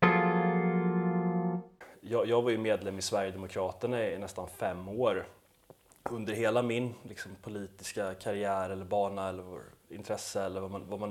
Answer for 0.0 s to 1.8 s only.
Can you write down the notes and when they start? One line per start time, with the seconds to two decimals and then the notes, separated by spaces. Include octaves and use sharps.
0.02 F3 F#3 A#3 F4 G#4 A4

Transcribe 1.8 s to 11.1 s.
jag, jag, var ju medlem i Sverigedemokraterna i nästan fem år. Under hela min liksom, politiska karriär eller bana eller intresse eller vad man, vad man